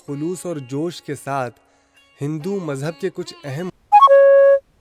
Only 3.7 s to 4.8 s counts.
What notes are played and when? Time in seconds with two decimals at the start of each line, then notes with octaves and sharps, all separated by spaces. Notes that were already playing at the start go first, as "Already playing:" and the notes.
3.93 G#5
4.01 C#6
4.09 C#5